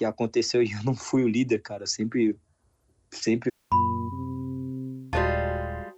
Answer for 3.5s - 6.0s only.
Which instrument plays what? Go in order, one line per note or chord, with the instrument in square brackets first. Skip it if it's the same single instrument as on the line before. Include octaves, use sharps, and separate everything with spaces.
[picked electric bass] F#2 [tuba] A#2 [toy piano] B5
[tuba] C3
[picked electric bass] D#1 [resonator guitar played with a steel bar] G3 G#3 F4 [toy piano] F#4 C5 A5